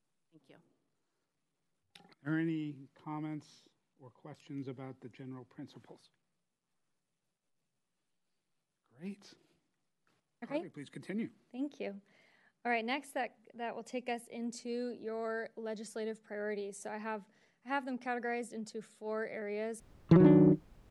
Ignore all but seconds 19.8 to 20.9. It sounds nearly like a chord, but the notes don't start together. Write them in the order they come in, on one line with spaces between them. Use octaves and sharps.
E3 F#3 D#3 D4